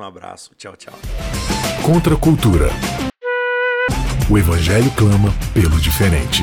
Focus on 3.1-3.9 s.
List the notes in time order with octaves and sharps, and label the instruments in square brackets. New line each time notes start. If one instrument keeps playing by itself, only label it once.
[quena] B4